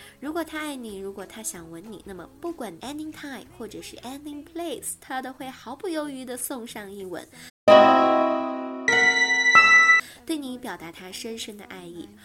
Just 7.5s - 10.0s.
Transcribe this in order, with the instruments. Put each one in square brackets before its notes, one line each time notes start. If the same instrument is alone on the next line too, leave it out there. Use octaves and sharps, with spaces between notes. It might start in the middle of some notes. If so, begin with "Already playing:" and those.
[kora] C4 E4 F#4 [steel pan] D#5
[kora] A#4 F#5 [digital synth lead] B6
[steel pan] E6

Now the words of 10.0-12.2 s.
对你表达他深深的爱意。